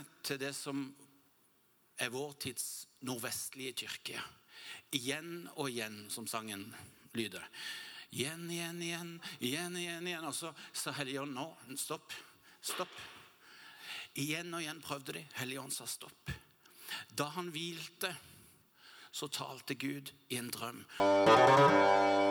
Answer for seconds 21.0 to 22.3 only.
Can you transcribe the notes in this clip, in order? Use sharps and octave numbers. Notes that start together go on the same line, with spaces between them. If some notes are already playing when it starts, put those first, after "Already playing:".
Already playing: G2
A2
B2
C3
C#3
G2